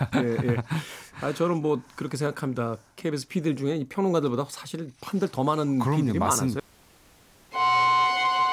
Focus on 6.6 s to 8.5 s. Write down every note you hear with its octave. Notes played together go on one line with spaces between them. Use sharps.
F#5 C6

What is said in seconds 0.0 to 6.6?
예, 예. 아, 저는 뭐 그렇게 생각합니다. KBS PD들 중에 이 평론가들보다 사실 판들 더 많은 그럼요. PD들이 맞습니다.